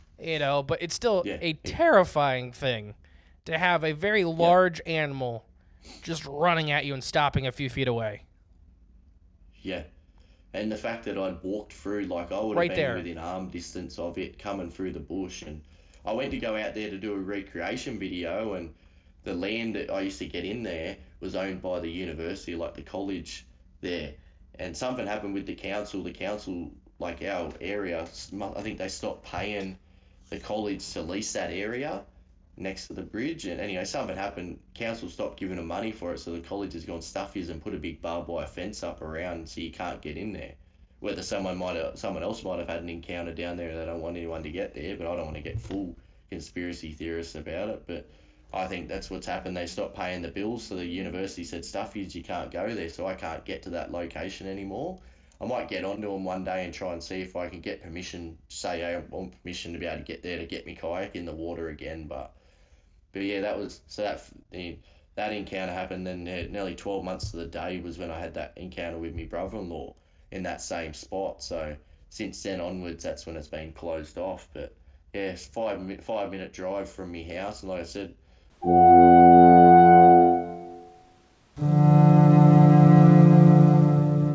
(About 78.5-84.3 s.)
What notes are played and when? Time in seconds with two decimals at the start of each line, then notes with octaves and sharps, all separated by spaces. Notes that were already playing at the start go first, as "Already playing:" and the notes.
78.64 F2 F4 F#5
81.61 D3 F3